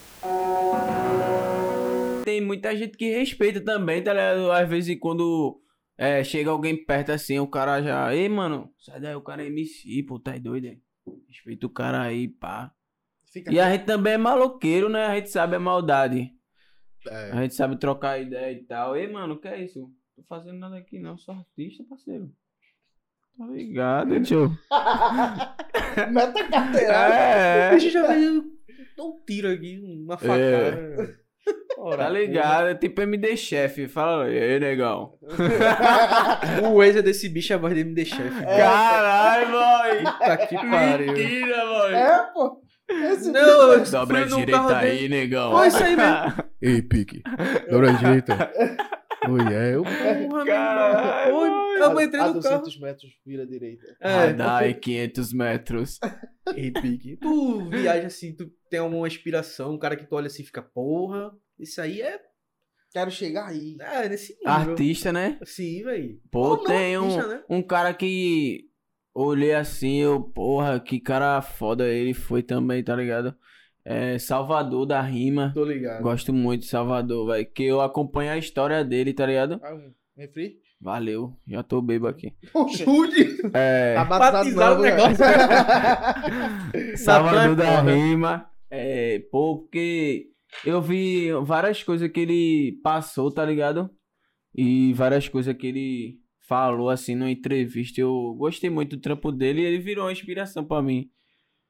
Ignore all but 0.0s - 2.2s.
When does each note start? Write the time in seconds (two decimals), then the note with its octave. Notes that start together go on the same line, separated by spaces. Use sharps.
0.23 F#3 F#5
0.39 F#3
0.56 F#3
0.73 G#2
0.88 B1 F#5
0.98 D#5
1.04 B2 C#5
1.20 F#3 B4
1.36 F#3
1.52 F#3
1.69 B3
1.85 F#3 B4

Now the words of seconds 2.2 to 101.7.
tem muita gente que respeita também, tá ligado? Às vezes quando é, chega alguém perto assim, o cara já. Ei, mano, sai daí, o cara é MC, pô, tá doido, hein? Respeita o cara aí, pá. Fica E a gente também é maloqueiro, né? A gente sabe a maldade. É. A gente sabe trocar ideia e tal. Ei, mano, que é isso? Tô fazendo nada aqui não, sou artista, parceiro. Tá ligado, tio? Meta carteirada. É. A gente já veio um tiro aqui, uma facada. Ora, Tá ligado? É tipo MD Chef. Fala, e aí, negão. O Waze desse bicho é a voz de MD Chef. É. Caralho, boy! Puta que pariu. Mentira, boy! É, pô. Esse Não, eu Dobra a direita aí, dele. negão. Foi isso aí mesmo. Ei, Pique. Dobra a direita. Oi, é. Eu... Porra, Caralho. Oi, Eu entrei a no carro. 200 metros vira à direita. É, Radar 500 metros. Ei, Pique. Tu viaja assim, tu tem uma inspiração, um cara que tu olha assim e fica, porra, isso aí é, Quero chegar aí. é nesse nível. Artista, né? Sim, velho. Pô, Ou não tem um, artista, né? um cara que olhei assim, eu, porra, que cara foda ele foi também, tá ligado? É Salvador da Rima. Tô ligado. Gosto muito de Salvador, velho. Que eu acompanho a história dele, tá ligado? Ah, refri? Valeu, já tô bebo aqui. Puxa. Tude. É, Tá batizado o né? negócio. Salvador da. Rima. É, pô, porque eu vi várias coisas que ele passou, tá ligado? E várias coisas que ele falou assim numa entrevista. Eu gostei muito do trampo dele e ele virou uma inspiração pra mim.